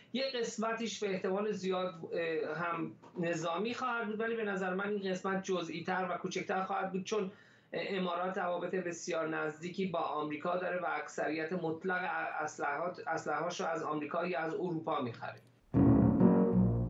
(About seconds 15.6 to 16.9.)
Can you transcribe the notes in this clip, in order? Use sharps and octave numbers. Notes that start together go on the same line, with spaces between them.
D#1 B1 A2 C#4
F#3 A#3
A#1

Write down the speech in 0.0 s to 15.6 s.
یه قسمتیش به احتمال زیاد هم نظامی خواهد بود ولی به نظر من این قسمت جزئی تر و کوچکتر خواهد بود چون امارات روابط بسیار نزدیکی با آمریکا داره و اکثریت مطلق اسلحه‌هاش رو از آمریکا یا از اروپا می‌خره.